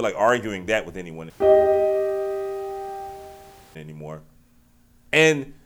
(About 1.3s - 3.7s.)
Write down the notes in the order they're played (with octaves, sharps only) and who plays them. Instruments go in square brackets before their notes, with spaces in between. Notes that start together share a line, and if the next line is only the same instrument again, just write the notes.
[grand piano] G4 D#5